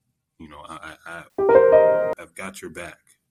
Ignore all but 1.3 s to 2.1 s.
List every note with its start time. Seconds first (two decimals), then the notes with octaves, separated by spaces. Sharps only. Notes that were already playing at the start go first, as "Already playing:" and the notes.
1.38 G4
1.49 A#4
1.55 C5
1.72 D#5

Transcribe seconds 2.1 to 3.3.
I've got your back.